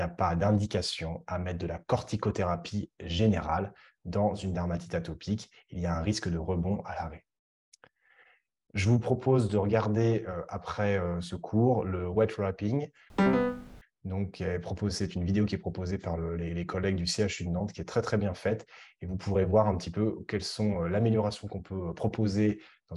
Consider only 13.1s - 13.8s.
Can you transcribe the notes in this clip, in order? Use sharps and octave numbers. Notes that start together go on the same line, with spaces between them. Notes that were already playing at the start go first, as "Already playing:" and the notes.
G3
C3
B3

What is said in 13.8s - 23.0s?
Donc, c'est une vidéo qui est proposée par les, collègues du CHU de Nantes, qui est très très bien faite. Et vous pourrez voir un petit peu quelles sont euh, l'amélioration qu'on peut proposer dans